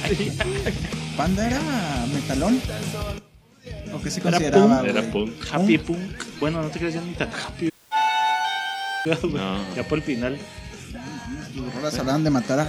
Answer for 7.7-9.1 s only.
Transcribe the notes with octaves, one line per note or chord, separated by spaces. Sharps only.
F#5 A5
G5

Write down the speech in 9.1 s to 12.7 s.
¿verdad, güey. No. Ya por el final. Tus rolas hablaban de matar a